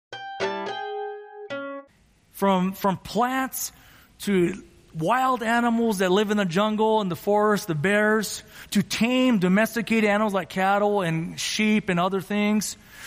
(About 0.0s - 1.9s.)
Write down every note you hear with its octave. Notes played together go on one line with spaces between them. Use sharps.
G5
G3 E4 F5 A5
G#4 G5
C#4